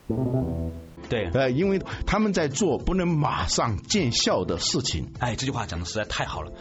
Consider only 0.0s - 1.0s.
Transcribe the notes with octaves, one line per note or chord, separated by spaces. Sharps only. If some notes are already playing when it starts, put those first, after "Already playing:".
A2
C3
B2
C3
E2